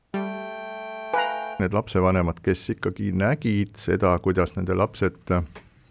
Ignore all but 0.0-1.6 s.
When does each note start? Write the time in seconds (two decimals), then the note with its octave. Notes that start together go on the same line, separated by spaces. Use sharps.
0.14 G3 A3 G5
1.13 B4 F5 G#5 A#5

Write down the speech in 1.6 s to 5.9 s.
need lapsevanemad, kes ikkagi nägid seda, kuidas nende lapsed